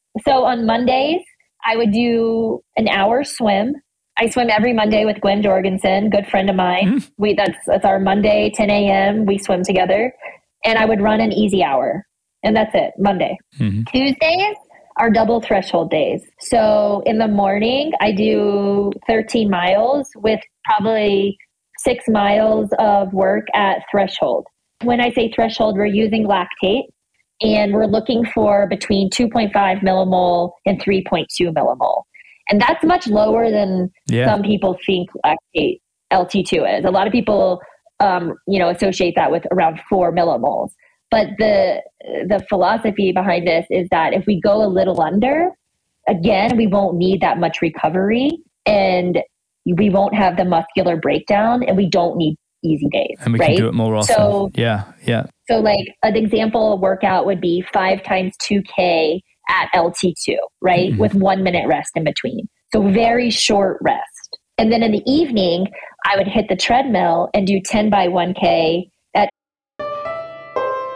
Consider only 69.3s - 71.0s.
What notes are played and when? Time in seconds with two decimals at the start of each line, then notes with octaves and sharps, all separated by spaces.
69.79 D5
70.05 E5
70.56 C5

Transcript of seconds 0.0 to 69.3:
so on Mondays, I would do an hour swim. I swim every Monday with Gwen Jorgensen, good friend of mine. Mm-hmm. We that's that's our Monday 10 a.m. We swim together, and I would run an easy hour and that's it, Monday. Mm-hmm. Tuesdays are double threshold days. So in the morning, I do 13 miles with probably six miles of work at threshold. When I say threshold, we're using lactate and we're looking for between 2.5 millimole and 3.2 millimole. And that's much lower than yeah. some people think lactate LT2 is. A lot of people, um, you know, associate that with around four millimoles. But the the philosophy behind this is that if we go a little under, again, we won't need that much recovery and we won't have the muscular breakdown and we don't need easy days. And we right? can do it more often. So, yeah, yeah. So like an example workout would be five times 2K at LT2, right? Mm-hmm. With one minute rest in between. So very short rest. And then in the evening, I would hit the treadmill and do 10 by 1K at